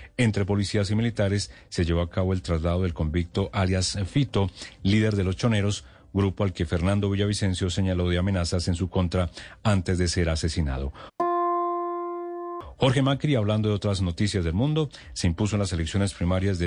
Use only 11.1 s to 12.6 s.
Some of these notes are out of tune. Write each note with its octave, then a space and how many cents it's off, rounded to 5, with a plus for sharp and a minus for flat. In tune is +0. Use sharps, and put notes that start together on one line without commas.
F4 -5